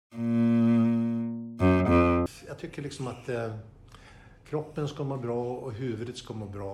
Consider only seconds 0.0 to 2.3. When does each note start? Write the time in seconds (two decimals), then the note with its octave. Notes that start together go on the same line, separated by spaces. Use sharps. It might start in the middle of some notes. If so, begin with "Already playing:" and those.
0.16 A#2
1.60 F#2
1.88 F2